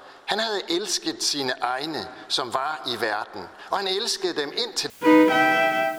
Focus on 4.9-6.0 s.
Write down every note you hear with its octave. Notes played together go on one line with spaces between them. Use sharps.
D#4 B4
E5 G5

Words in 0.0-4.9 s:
Han havde elsket sine egne, som var i verden, og han elskede dem ind til